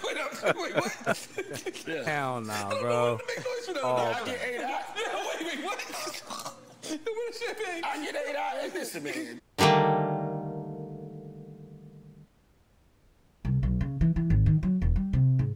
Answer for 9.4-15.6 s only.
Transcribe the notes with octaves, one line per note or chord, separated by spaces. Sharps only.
D3 D#3 G3 A3 A#3
C2
B1
C#3
E3
E3
G#1
D#3
F#3
E1
G3
C3
G#2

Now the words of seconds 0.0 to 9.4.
Wait, up. wait, what? Yeah. hell no, I don't know bro. what to make noise for that. Oh, I I get eight out. Yeah, wait, wait, what? what is shit, man? I get eight out. Hey, listen, man.